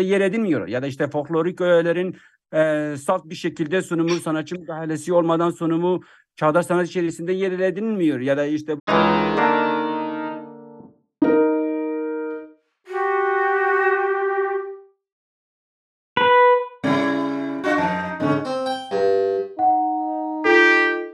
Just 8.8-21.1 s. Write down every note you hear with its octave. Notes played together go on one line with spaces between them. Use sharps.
C#2 E3 G#3 D#4 A#4
D3 A#3 D4
D#4 A#4
F#4 G4
B4
C#3 G3 C#4 E4 D5
D4 F4 F#4
F2 D#4 A5
D3 G#3 C#4 D#4
C4
G5
G2
D#4 F#5
F4 G4 A4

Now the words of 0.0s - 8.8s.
yer edinmiyor. Ya da işte folklorik öğelerin e, salt bir şekilde sunumu, sanatçı müdahalesi olmadan sunumu çağdaş sanat içerisinde yer edinmiyor. Ya da işte